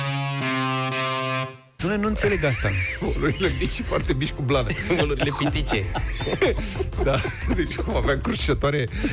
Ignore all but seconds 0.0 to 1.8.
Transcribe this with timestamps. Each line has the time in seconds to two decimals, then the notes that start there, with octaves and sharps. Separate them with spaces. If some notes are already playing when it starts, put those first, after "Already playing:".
Already playing: C#3
0.41 C3
0.92 C3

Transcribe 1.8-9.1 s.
Tu nu înțeleg asta. Molurile mici și foarte mici cu blane. Molurile pitice. Da, deci cum avea crucișătoare